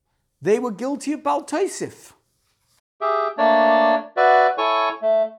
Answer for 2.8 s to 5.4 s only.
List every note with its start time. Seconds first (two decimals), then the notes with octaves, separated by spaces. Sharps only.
3.01 G4 G#4 E5
3.38 A3 A#3 D4 C#5 D5
4.17 F#4 B4 D5 E5
4.58 E4 A4 C#5 G#5 C#6
5.02 A3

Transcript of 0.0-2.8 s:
they were guilty of Bal Tosif.